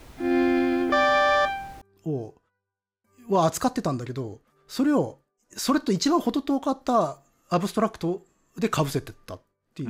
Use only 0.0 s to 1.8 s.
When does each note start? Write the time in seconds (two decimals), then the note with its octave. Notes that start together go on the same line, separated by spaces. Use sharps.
0.21 C4 F4
0.92 D5 G5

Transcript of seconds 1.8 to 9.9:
のを、は扱ってたんだけど、それを、それと一番程遠かったアブストラクトで被せてったっていう。